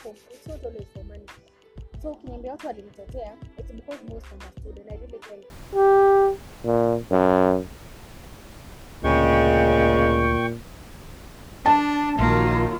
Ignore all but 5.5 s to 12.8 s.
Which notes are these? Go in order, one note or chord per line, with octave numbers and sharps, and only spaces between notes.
G4
A#2
F#2
D2 A#2 C#3 G#3 G5 C#6
D4 A5
A#1 D#3 F#3 A#3 F4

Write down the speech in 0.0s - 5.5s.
for, it's not always for money. So ukiniambia watu walinitetea it's because most understood and i really thank